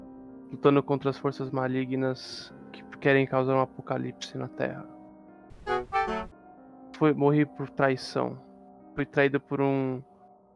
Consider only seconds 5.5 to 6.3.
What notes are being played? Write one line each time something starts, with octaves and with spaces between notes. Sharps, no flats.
B2 F#4 G#4
G4 A4
F#3 A3